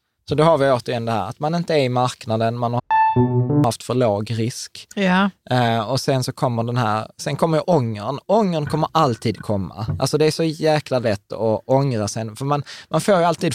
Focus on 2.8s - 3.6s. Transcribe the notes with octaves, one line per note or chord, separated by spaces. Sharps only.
A5
B2
D3